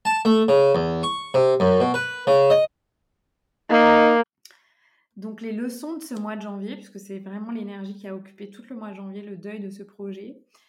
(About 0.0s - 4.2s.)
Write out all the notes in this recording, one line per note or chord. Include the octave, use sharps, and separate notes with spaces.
A5
A3
C#3
E2
C#6
C3
F#2
B2
B4
C#3
D#5
A#3 D#4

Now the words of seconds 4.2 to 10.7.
Donc les leçons de ce mois de janvier, puisque c'est vraiment l'énergie qui a occupé tout le mois de janvier, le deuil de ce projet,